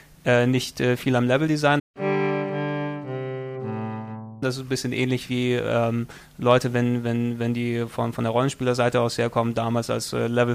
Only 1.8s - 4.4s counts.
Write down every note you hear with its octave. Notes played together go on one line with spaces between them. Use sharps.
D3 G3
D3
C3
A2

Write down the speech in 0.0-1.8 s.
äh, nicht äh, viel am Level-Design.